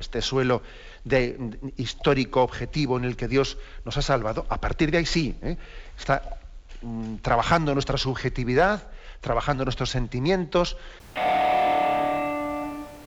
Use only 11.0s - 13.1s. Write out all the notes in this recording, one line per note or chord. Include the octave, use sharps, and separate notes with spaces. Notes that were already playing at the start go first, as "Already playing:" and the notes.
D4 D#5 F5 F#5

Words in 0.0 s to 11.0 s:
este suelo de, histórico objetivo en el que Dios nos ha salvado, a partir de ahí sí, está mm, trabajando nuestra subjetividad, trabajando nuestros sentimientos,